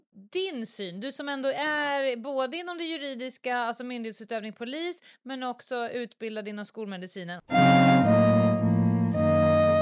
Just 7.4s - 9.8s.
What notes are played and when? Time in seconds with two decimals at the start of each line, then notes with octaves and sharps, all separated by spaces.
7.51 C#3 F#3 C4 D#4 F5
8.06 A2 F#3 A#3 D#5
8.61 A2 F3 A#3
9.16 F#2 D#3 A#3 D#5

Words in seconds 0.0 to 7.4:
din syn, du som ändå är både inom det juridiska, alltså myndighetsutövning, polis, men också utbildad inom skolmedicinen.